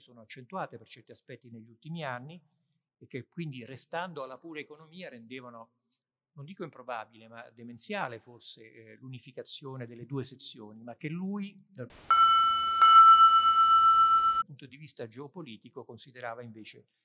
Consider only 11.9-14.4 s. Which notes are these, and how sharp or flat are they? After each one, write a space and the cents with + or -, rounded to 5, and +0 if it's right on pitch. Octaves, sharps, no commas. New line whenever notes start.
E6 +25
E6 +15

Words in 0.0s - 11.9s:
sono accentuate per certi aspetti negli ultimi anni e che quindi restando alla pura economia rendevano, non dico improbabile, ma demenziale forse eh, l'unificazione delle due sezioni, ma che lui dal